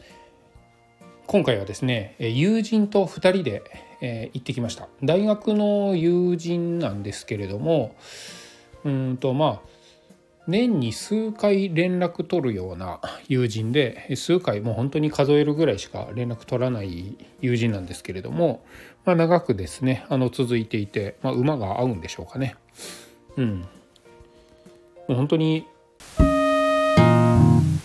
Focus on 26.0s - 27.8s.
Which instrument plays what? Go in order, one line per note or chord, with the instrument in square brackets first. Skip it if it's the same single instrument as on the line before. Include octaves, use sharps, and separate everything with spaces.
[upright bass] C#4 [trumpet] D#5
[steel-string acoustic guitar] A#2 [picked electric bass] E3
[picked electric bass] F#2 C3 D#3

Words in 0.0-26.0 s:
今回はですねえ友人と2人で、えー行ってきました大学の友人なんですけれどもうんとまあ年に数回連絡取るような友人で数回もう本当に数えるぐらいしか連絡取らない友人なんですけれども、まあ、長くですねあの続いていて、まあ、馬が合うんでしょうかね。うん、もう本当に